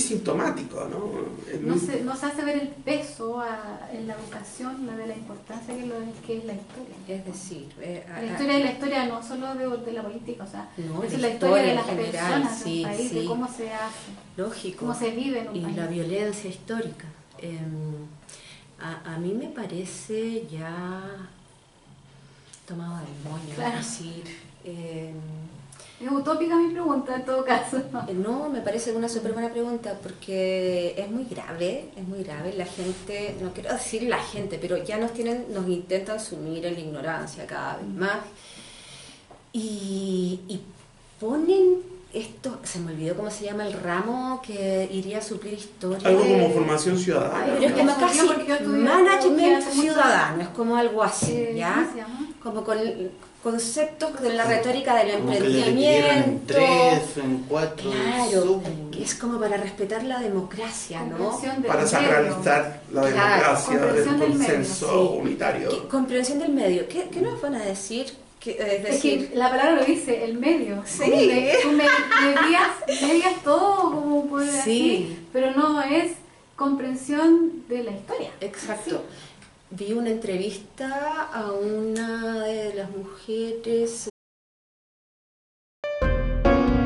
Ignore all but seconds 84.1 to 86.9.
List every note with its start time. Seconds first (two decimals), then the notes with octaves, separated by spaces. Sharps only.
85.84 D5
86.02 E1 D#2 C5
86.45 D#2 A#3 B3 C#4 F4 C#5
86.67 A#1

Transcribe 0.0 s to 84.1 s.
sintomático, ¿no? Es No muy- se, no se hace ver el peso a- en la educación, la de la importancia que, lo, que es la historia. Es decir, eh, a- La historia es la historia no solo de, de la política, o sea, No, es de la historia de las general, personas sí, del país, de cómo se hace, lógico. cómo se vive en un y país. la violencia histórica. Eh, a, a mí me parece ya tomado del moño, Claro. es decir, eh, Es utópica mi pregunta en todo caso. Eh, No, me parece una súper buena pregunta porque es muy grave, es muy grave. La gente, no quiero decir la gente, pero ya nos tienen, nos intentan sumir en la ignorancia cada vez más. Y, y ponen esto, se me olvidó cómo se llama el ramo que iría a suplir historia. Algo como formación ciudadana. Pero es casi estudié management ciudadano, es como algo así, ¿ya? Como con conceptos de la retórica del Como que le dividieron en emprendimiento. tres, en cuatro, Claro, es como para respetar la democracia, ¿no? Comprensión del Para medio. sacralizar la Claro, democracia del comprensión del medio, consenso sí. unitario. ¿Qué- comprensión del medio. ¿Qué, qué nos van a decir? Que, es Es decir, que la palabra lo dice, el medio. Sí. Tú me- Tú me, medías, medías todo como por Sí. así, pero no es comprensión de la historia. exacto. Vi una entrevista a una de las mujeres,